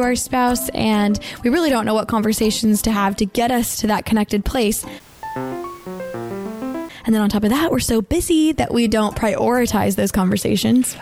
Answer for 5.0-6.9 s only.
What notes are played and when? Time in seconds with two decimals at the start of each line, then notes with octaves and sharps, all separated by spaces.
5.23 A5
5.36 C3
5.52 F4
5.64 C#6
5.86 F#3
6.00 C5
6.14 A#2
6.31 G3
6.45 A3
6.62 C4
6.74 E4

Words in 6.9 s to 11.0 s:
And then on top of that, we're so busy that we don't prioritize those conversations.